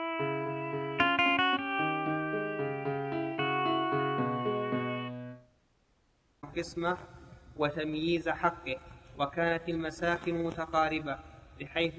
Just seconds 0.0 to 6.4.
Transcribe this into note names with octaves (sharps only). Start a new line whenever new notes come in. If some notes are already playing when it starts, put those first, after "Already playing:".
Already playing: E4
C#3
C#3
C#3
C#4 F4
F4
C#4
F#4
C#4
G4
D#3
D#3
G#3
C#3
C#3
E4
C#3 F#4
E4
C#3
B2
G#3
B2